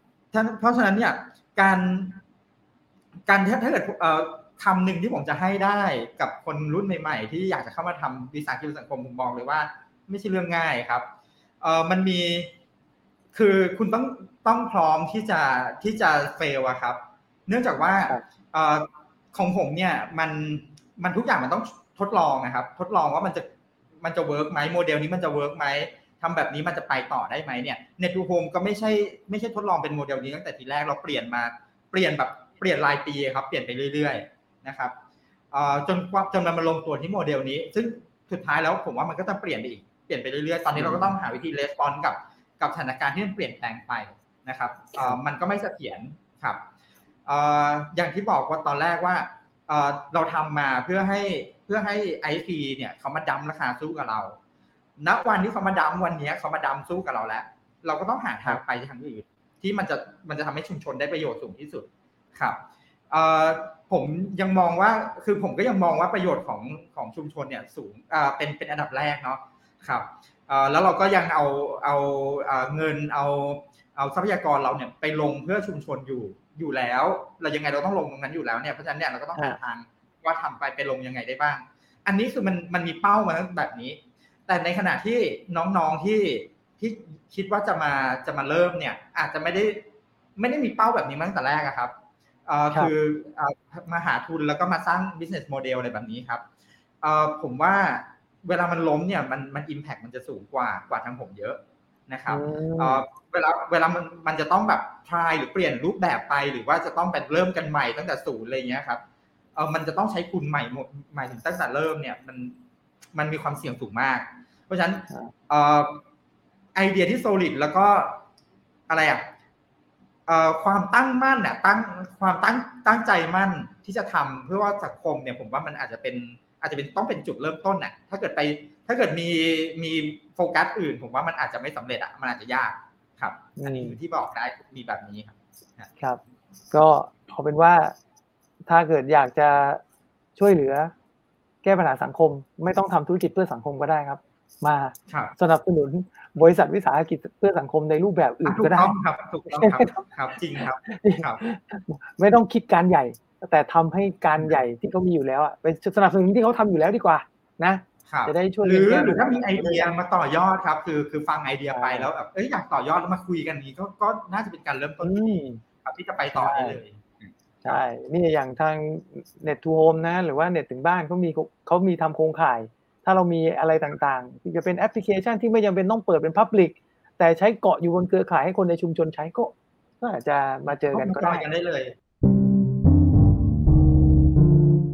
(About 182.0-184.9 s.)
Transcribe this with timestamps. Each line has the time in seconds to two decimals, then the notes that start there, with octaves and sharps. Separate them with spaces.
182.23 C3 G3
182.84 F2 D#3 C4 D4
183.13 A#1 G2 A#2 D3
183.37 D2
183.66 E1 C#2 D#3
184.36 D3 F3